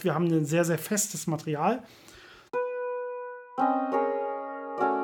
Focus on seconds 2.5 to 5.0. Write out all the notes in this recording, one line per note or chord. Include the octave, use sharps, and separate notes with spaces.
B4
C4 C#4 D#5
G#4 A#4 C#5
A3 C#4 F#4 D5